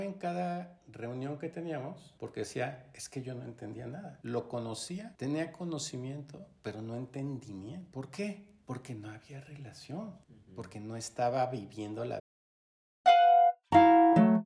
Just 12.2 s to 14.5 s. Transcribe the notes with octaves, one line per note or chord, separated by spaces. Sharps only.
B4 F5 F#5
E4 F#4 F5 A#5
F#3 A3